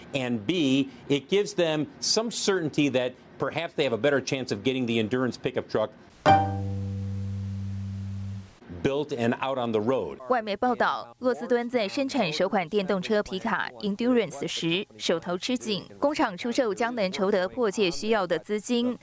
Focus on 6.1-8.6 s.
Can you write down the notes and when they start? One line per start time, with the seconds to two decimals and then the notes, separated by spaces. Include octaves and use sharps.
6.26 D2 G2 D4 D#4 G5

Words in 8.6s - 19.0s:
built and out on the road. 外媒报道，洛斯敦在生产首款电动车皮卡 Endurance 时手头吃紧，工厂出售将能筹得迫切需要的资金。